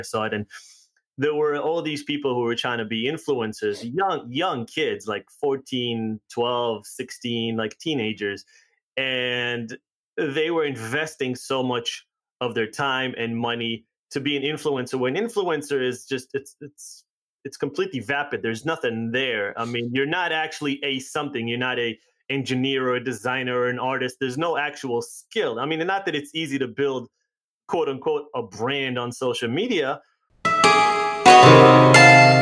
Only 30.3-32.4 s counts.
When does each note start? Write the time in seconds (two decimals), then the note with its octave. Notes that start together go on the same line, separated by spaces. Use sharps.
30.45 E5
30.64 G#4 D6
31.26 F#4 B4 C#5 D#5
31.43 C3 D#3
31.94 F5 A5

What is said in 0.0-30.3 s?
I saw it, and there were all these people who were trying to be influencers young young kids like 14 12 16 like teenagers and they were investing so much of their time and money to be an influencer when influencer is just it's it's it's completely vapid. There's nothing there. I mean you're not actually a something. You're not a engineer or a designer or an artist. There's no actual skill. I mean not that it's easy to build quote unquote a brand on social media